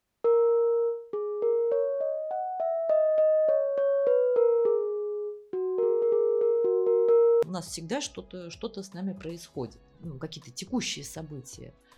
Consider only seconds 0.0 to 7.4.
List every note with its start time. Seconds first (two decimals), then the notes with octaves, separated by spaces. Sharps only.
0.24 A#4
1.13 G#4
1.42 A#4
1.72 C#5
2.01 D#5
2.31 F#5
2.60 E5
2.90 D#5
3.18 D#5
3.49 C#5
3.78 C#5
4.07 B4
4.36 A#4
4.65 G#4
5.53 F#4
5.78 A#4
5.83 G#4
6.02 A#4
6.12 G#4
6.41 A#4
6.64 F#4
6.86 A#4
7.09 A#4